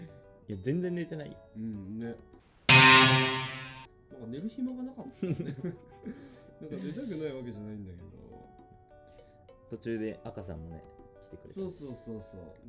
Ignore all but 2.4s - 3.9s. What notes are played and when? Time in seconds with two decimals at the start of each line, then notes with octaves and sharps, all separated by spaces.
2.70 C3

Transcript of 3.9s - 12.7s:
なんか寝る暇がなかったよね。なんか寝たくないわけじゃないんだけど。途中で赤さんもね来てくれてそうそうそうそう。